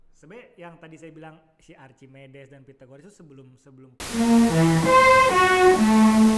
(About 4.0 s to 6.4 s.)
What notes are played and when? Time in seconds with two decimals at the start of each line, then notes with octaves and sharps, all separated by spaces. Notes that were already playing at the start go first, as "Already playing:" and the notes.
4.17 A#3
4.55 E3
4.88 C5
5.34 F#4
5.79 A3